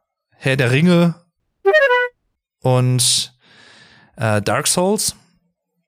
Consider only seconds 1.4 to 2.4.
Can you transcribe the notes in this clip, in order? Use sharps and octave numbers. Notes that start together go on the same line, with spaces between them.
G4
D#5
C#5
B4